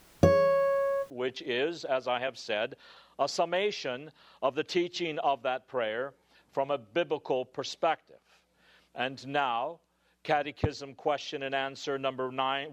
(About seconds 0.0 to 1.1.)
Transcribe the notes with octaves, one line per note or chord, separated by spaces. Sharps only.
C#5